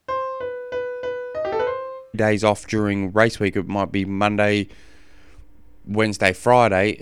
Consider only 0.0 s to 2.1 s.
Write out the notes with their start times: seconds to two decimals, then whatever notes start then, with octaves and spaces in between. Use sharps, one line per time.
0.08 C5
0.40 B4
0.72 B4
1.03 B4
1.35 D#5
1.45 G4
1.52 A4
1.59 B4
1.67 C5